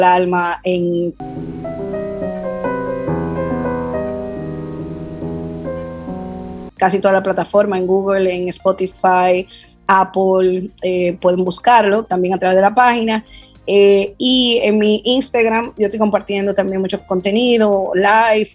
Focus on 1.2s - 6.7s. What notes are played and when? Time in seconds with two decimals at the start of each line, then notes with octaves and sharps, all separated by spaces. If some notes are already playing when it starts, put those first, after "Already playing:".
Already playing: C3 D#3 F#5
1.36 E2
1.64 E5
1.79 G3
1.93 D#5
2.21 F#3 D#5
2.43 C5
2.64 C3 B4
2.86 C5
3.07 E2
3.36 C5
3.50 B3
3.65 B4
3.93 G3 D#5
4.36 D#3
4.79 E2
5.21 E2
5.64 B3 C5
6.07 F#3